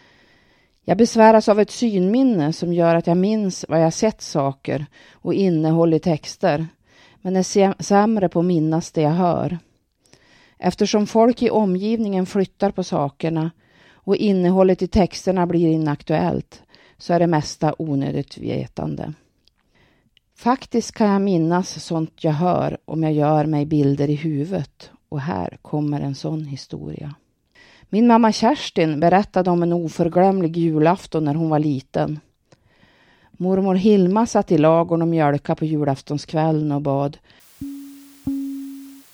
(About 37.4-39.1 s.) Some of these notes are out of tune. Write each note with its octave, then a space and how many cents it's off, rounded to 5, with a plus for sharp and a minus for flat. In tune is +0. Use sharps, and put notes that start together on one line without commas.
C#4 +10
C#4 -20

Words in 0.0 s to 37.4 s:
Jag besväras av ett synminne som gör att jag minns vad jag sett saker och innehåll i texter, men är sämre på att minnas det jag hör. Eftersom folk i omgivningen flyttar på sakerna och innehållet i texterna blir inaktuellt så är det mesta onödigt vetande. Faktiskt kan jag minnas sånt jag hör om jag gör mig bilder i huvudet och här kommer en sån historia. Min mamma Kerstin berättade om en oförglömlig julafton när hon var liten. Mormor Hilma satt i lagorn och mjölka på julaftonskvällen och bad